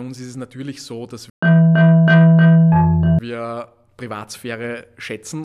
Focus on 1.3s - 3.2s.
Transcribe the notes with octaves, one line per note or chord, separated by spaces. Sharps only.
E3
E3
E3
E3
F2
E3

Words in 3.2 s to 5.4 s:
wir Privatsphäre schätzen